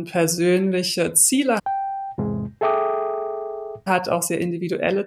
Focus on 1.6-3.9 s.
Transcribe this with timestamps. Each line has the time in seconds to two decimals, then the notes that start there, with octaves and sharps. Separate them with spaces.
1.66 G5
2.18 E2 G#2 C3 G#3
2.61 G#4 A4 E5 G5 D6 D#6